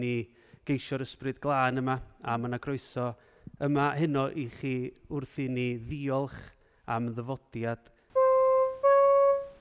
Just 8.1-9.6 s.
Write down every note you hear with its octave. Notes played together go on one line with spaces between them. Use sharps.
C5
C#5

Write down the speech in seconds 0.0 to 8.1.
ni geisio'r ysbryd glân yma, a mae yna groeso yma heno i chi wrth i ni ddiolch am ddyfodiad